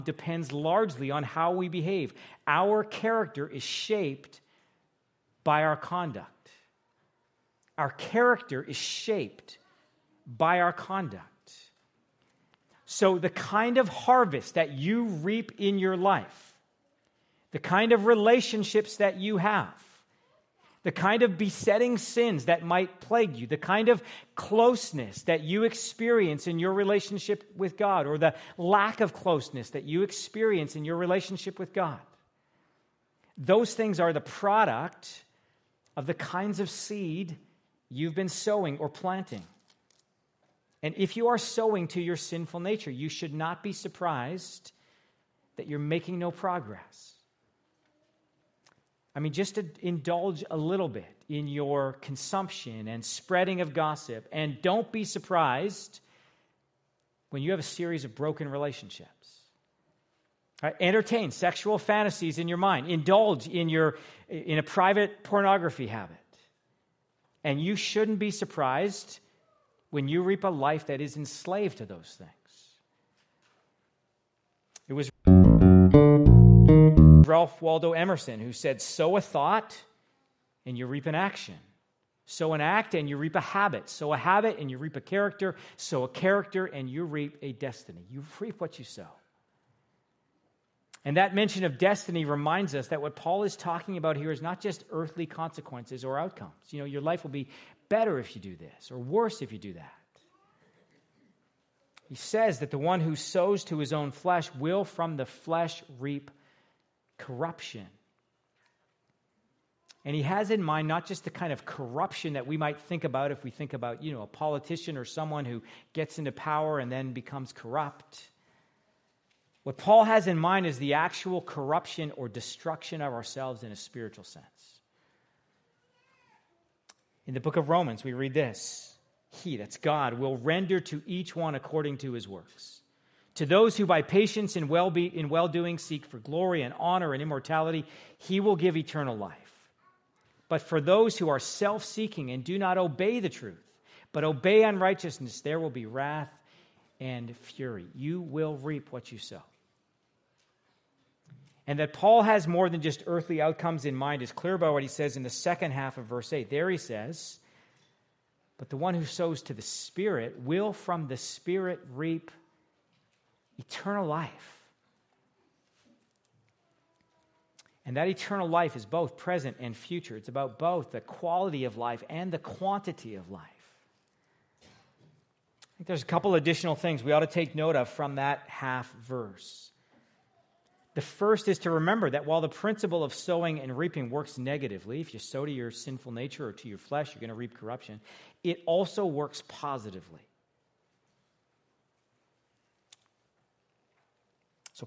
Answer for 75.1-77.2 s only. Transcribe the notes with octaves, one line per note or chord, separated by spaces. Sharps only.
F#2
A1
F#2
D3
A#1
D#3
D#2